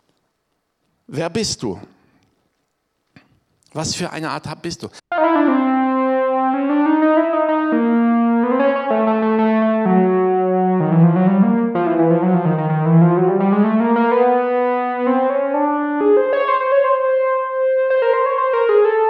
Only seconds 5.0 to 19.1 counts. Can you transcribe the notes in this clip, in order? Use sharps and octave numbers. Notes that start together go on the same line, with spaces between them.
F4
D#4
E4
D4
C4
C#4
D4
D#4
D#4
E4
D#4
D#4
A#3
B3
C4
C#4
C#4
A3
A3
A3
A3
A3
F#3
D#3
E3
F3
F#3
G3
A#3
F3
E3
E3
F3
F#3
F3
D#3
D#3
D#3
E3
F3
F#3
G3
G3
G#3
A3
A#3
A#3
B3
C4
C#4
D4
G#4
C5
C#5
C5
C5
C#5
C5
C5
A#4
C5
C#5
C5
A#4
G#4
A4